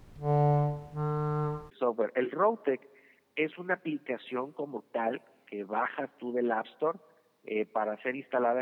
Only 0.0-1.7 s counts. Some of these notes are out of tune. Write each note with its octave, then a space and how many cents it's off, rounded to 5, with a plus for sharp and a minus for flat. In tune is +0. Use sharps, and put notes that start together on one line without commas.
D3 -5
D3 +40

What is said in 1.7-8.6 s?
software. El Routec es una aplicación como tal que bajas tú del App Store eh, para ser instalada